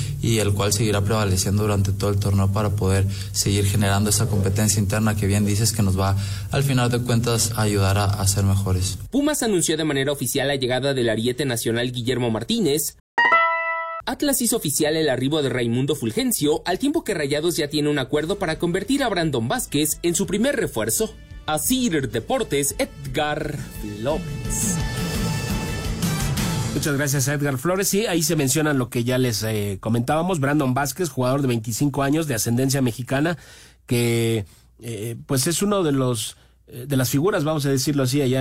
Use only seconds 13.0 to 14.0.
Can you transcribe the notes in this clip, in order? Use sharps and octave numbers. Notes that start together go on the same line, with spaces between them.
A#5
B5
E5